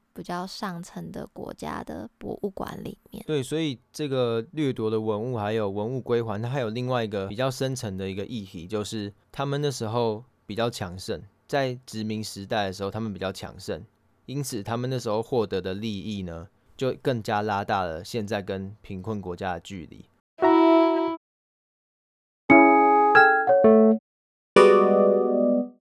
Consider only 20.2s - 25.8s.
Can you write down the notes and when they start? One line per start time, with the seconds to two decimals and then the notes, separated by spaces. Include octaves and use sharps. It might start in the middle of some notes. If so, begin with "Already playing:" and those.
20.42 E4 F#4 E5 A#5
22.50 C#4 E4 G#4 C#7
23.15 A4 G5 E6 F6 G#6
23.47 C#5 F#5
23.64 A3
24.56 G3 G#3 B3 F#4 D5 D#5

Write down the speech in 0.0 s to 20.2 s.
比较上层的国家的博物馆里面，对，所以这个掠夺的文物还有文物归还，它还有另外一个比较深层的一个议题，就是他们那时候比较强盛，在殖民时代的时候他们比较强盛，因此他们那时候获得的利益呢，就更加拉大了现在跟贫困国家的距离。